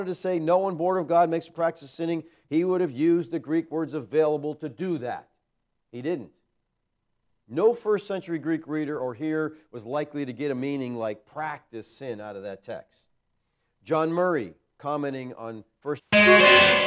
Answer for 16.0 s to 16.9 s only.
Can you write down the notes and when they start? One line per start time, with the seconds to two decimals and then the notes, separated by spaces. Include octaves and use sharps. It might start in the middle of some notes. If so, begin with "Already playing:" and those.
16.13 G#3 D#5
16.26 F#4
16.40 B3 C5 D5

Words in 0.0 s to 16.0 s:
to say no one born of God makes a practice of sinning, he would have used the Greek words available to do that. He didn't. No first century Greek reader or hearer was likely to get a meaning like practice sin out of that text. John Murray, commenting on 1